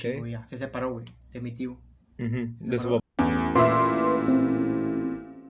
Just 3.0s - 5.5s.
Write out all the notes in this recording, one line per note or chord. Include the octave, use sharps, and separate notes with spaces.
A1 E2
A#2 E4 B4 E5 C6 D6
C4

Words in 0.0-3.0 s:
chingo, ya. Se separó, güey, de mi tío. Ujú, Se de su separó.